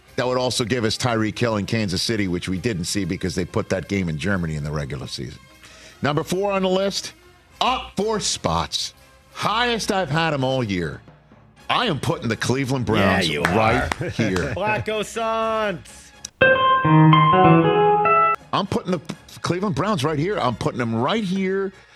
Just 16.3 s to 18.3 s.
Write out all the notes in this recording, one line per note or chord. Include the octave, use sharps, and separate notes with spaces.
C5
C6
D#3
C6
F#3
E3
G#4
E5